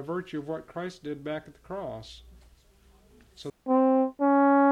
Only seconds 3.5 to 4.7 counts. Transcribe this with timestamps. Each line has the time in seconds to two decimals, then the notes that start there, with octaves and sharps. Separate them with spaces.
3.68 C4
4.21 C#4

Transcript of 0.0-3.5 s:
virtue of what Christ did back at the cross. So